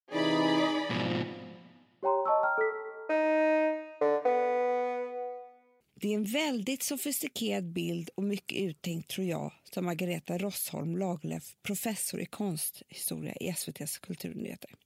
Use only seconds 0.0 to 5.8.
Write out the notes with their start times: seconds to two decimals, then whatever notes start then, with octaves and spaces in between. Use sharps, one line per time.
0.12 C3 E3 D#4 G#4 D5 B5
0.90 G#2 B2 F3
2.03 G4 C#5 G5 A#5 C6
2.26 D#5 A5 C#6 E6
2.43 G5 A#5 F6
2.58 A4 B6
3.09 D#4
4.01 D3
4.25 B3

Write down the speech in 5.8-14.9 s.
Det är en väldigt sofistikerad bild och mycket uttänkt tror jag, sa Margareta Rossholm Lagerlöf, professor i konsthistoria i SVTs kulturnyheter.